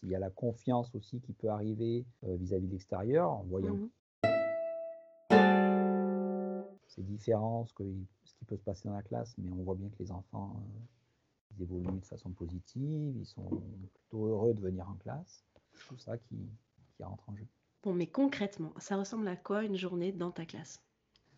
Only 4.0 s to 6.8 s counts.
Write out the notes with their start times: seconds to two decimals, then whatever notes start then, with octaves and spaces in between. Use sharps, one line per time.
4.24 E5
5.30 G3 F#4 G#4 A4 C5 D5